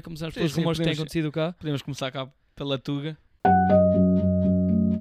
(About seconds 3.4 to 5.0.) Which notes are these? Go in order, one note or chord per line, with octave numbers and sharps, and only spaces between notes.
F#2 F#5
F#2 D#5
F#2
F#2
F#2
A3